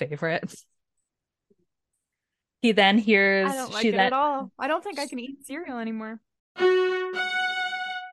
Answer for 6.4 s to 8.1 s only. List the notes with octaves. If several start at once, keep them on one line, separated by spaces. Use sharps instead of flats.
F#4
F#5